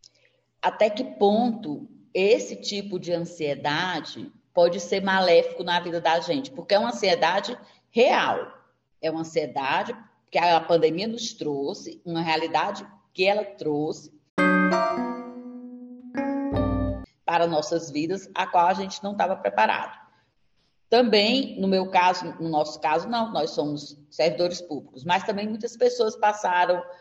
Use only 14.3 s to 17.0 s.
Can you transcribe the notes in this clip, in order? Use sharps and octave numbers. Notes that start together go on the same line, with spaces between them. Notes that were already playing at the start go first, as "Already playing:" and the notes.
F#3 D4 C#5 D#6 G6 C7
F4 E5 F5 A#5 D6
B3
B3 C#4
A#1 G2 C4 D5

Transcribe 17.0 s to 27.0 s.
para nossas vidas, a qual a gente não estava preparado. Também, no meu caso, no nosso caso, não, nós somos servidores públicos, mas também muitas pessoas passaram